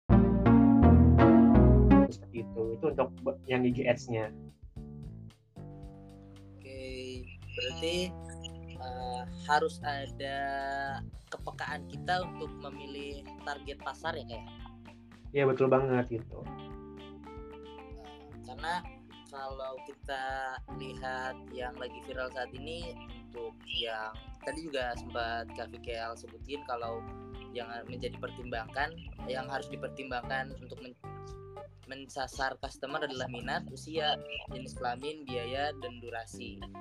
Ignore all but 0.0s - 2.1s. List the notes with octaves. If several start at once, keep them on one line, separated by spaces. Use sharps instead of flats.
A#1 A#2 G3
A#2 A#3 C#4
E2 B2 A#3
A#2 A#3 C#4 E4
B1 B2 G#3
G3 C#4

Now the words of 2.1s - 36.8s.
seperti itu. Itu untuk yang di ads-nya. Oke berarti uh, harus ada kepekaan kita untuk memilih target pasar ya kayak Iya betul banget gitu. Uh, karena kalau kita lihat yang lagi viral saat ini untuk yang tadi juga sempat Kak Vikel sebutin kalau yang menjadi pertimbangkan yang harus dipertimbangkan untuk men mensasar customer adalah minat, usia, jenis kelamin, biaya, dan durasi.